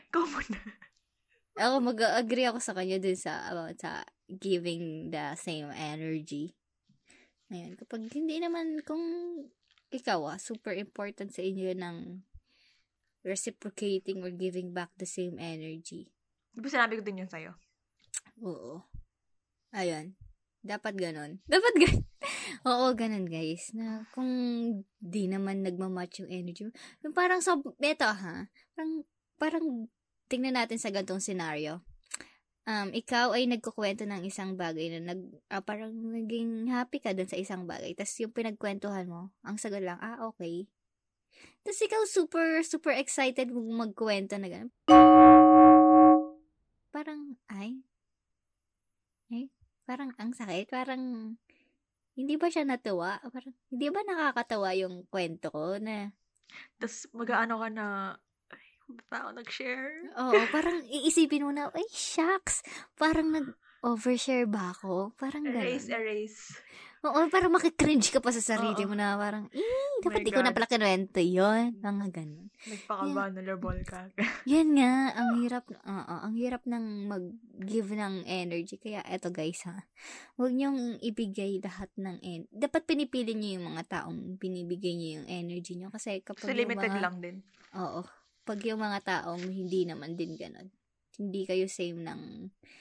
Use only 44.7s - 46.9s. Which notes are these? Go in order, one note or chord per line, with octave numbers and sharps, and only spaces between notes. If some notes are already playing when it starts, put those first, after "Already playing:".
D#4 C#5 F#5 C#6